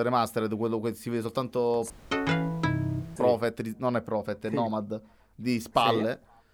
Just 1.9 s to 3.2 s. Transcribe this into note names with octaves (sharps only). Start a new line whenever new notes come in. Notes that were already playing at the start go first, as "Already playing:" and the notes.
C#4 F#4 A4 D#5
E3 B4 F5
G2 C3 D#4 E4